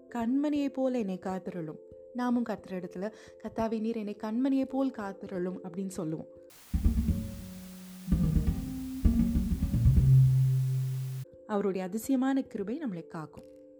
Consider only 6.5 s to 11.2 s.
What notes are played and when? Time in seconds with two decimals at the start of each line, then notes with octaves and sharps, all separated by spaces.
6.74 C4
6.85 A#3
6.97 A3
7.08 F#3
8.12 F3
8.23 D#3
8.35 D#3
8.47 C4
9.05 A#3
9.19 F#3
9.35 A3
9.51 C4
9.62 F#3
9.73 A#2
9.85 C3
9.97 C3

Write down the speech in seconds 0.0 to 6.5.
கண்மணியை போல் என்னை காத்திருளும். நாமும் கர்த்தர் இடத்துல கத்தாவி நீர் என்னை கண்மணியை போல் காத்திருளும் அப்படின்னு சொல்லுவோம்.